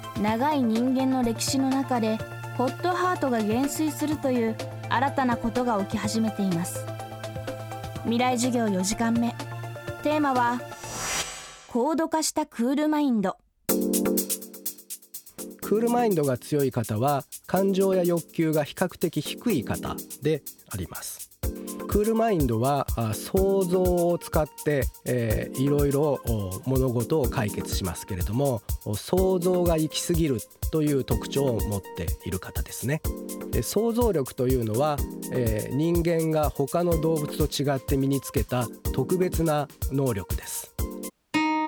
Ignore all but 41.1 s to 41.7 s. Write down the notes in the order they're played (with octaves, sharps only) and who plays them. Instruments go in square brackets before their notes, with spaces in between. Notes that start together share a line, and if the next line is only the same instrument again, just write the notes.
[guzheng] D#4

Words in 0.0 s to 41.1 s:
長い人間の歴史の中でホットハートが減衰するという新たなことが起き始めています。未来授業4時間目。テーマは高度化したクールマインド。クールマインドが強い方は感情や欲求が比較的低い方であります。クールマインドは想像を使って、えー、いろいろ物事を解決しますけれども想像が行き過ぎるという特徴を持っている方ですね。想像力というのは、えー、人間が他の動物と違って身につけた特別な能力です。